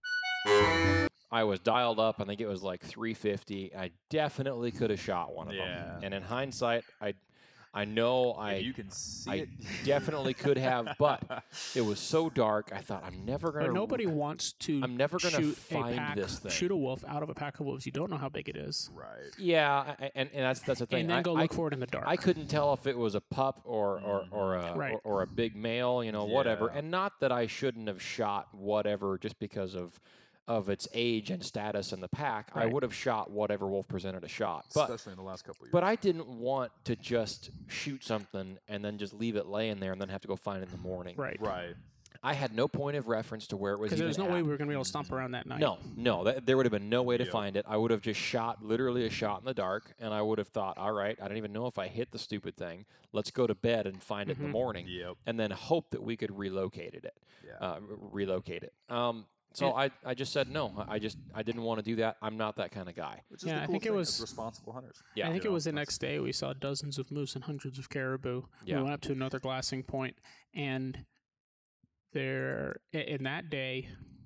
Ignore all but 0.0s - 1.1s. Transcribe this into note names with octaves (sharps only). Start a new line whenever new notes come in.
F#6
F#5
G#2 B5
F#2 E3
D4 A6